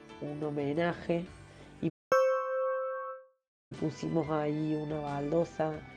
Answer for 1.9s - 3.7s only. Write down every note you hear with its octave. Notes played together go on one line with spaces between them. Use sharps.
C5 C#6 E6 G6